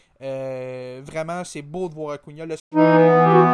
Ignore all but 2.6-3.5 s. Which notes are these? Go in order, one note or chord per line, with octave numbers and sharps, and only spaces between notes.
E3 D#4
B3
E3
G4
B3 F#4